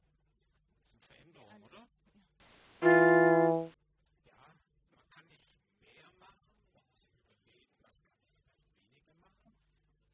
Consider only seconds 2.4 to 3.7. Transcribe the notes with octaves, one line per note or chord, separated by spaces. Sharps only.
E3 F4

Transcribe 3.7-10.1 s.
Ja, man kann nicht mehr machen, man muss sich überlegen, was kann ich vielleicht weniger machen,